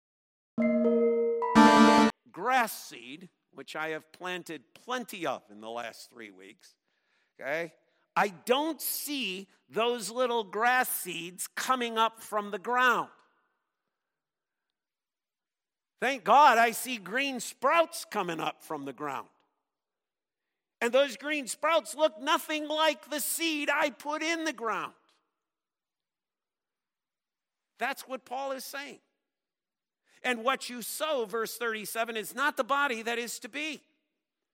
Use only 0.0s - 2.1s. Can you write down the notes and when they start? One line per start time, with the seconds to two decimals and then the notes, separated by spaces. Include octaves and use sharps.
0.58 A#3 D#5 C7
0.85 A#4
1.42 A#5 B5
1.56 A3 A#3 D4 A5 D6 G6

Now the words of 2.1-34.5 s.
grass seed, which I have planted plenty of in the last three weeks, okay, I don't see those little grass seeds coming up from the ground. Thank God I see green sprouts coming up from the ground. And those green sprouts look nothing like the seed I put in the ground. That's what Paul is saying. And what you sow, verse 37, is not the body that is to be.